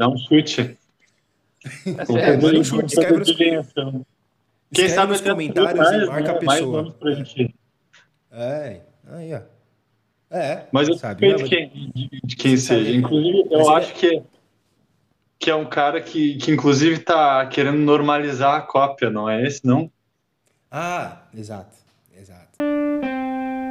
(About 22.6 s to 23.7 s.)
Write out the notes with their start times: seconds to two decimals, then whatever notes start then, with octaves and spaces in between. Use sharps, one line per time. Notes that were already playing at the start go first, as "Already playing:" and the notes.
Already playing: D4
23.03 C4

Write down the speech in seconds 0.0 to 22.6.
dá um chute. É sério, manda um chute, escreve nos, Quem sabe nos comentários mais, e marca né? a pessoa. pra gente. É, aí, ó. É, mas eu sabe, de quem, de, de quem seja. Inclusive, eu acho que que é um cara que, que inclusive está querendo normalizar a cópia, não é esse, não? Ah, exato, exato,